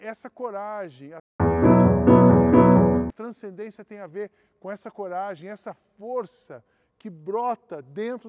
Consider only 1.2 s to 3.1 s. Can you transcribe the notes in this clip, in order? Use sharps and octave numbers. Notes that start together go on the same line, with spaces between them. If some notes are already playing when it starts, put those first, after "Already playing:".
E2
B2 F#3 B3 E4
E2
B2 F#3 B3 E4
E2
B2 F#3 B3 E4
E2